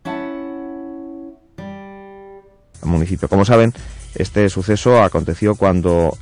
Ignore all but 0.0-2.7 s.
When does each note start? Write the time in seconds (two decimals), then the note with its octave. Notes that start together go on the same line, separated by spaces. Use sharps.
0.05 C#4 E4 F#5 A5
1.58 G3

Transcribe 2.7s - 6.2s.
municipio. Como saben, este suceso aconteció cuando